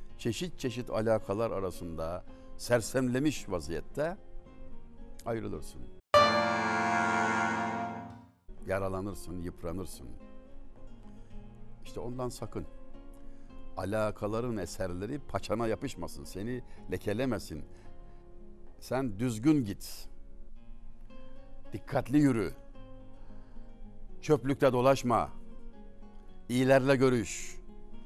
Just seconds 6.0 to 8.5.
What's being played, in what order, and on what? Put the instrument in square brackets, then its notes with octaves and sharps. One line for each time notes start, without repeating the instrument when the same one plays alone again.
[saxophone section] F2 A2 A#3 [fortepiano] D5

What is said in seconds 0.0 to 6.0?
çeşit çeşit alakalar arasında sersemlemiş vaziyette ayrılırsın,